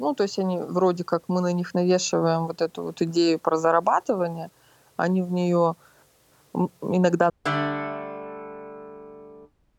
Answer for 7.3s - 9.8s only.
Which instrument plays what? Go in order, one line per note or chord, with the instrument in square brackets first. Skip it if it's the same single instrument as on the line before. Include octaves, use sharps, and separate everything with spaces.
[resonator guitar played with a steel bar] D3 G3 A3 D4